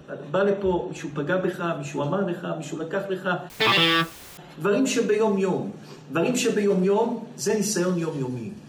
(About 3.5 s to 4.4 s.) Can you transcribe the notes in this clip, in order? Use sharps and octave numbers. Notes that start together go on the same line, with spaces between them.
A3
A#2
G3
E3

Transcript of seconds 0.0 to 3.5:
בא לפה, מישהו פגע בך, מישהו אמר לך, מישהו לקח לך,